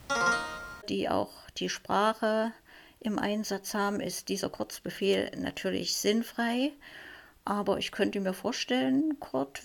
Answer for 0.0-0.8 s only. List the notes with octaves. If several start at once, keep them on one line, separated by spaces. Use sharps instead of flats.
C#4
A#3
F3
A#3
D#4